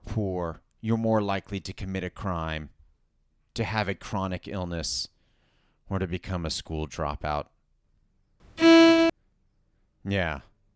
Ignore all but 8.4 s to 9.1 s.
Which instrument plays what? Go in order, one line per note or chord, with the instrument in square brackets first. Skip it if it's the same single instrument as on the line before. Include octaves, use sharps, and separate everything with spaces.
[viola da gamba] E4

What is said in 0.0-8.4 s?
poor, you're more likely to commit a crime, to have a chronic illness, or to become a school dropout.